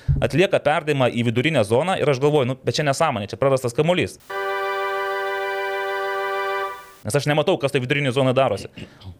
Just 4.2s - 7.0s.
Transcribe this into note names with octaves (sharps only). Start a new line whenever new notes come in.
G4 B4 D5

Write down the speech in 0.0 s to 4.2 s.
atlieka perdavimą į vidurinę zoną ir aš galvoju, nu, bet čia nesąmonė, čia prarastas kamuolys,